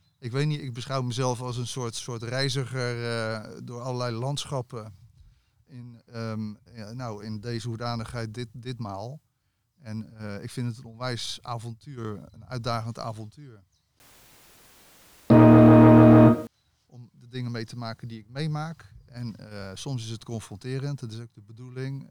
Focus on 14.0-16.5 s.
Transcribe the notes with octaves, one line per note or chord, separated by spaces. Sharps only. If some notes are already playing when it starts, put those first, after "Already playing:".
A#2 D#4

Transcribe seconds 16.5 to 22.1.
Om de dingen mee te maken die ik meemaak. En eh, soms is het confronterend, dat is ook de bedoeling.